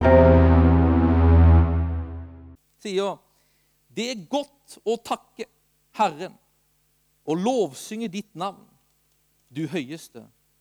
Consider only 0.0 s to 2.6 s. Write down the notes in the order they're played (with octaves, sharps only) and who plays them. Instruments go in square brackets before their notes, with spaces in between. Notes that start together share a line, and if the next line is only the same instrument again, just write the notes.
[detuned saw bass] E2 [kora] C3 A#4 G5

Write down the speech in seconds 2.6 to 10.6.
sier det er godt å takke Herren og lovsynge ditt navn, du høyeste,